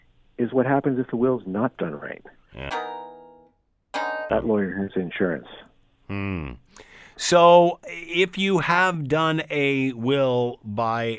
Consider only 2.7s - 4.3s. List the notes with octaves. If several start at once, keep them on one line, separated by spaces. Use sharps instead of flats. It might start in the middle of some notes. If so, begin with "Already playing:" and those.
E3 B3 D#4 A#4
D3 B3 C#4 D#4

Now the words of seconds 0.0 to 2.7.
is what happens if the will's not done right. Yeah.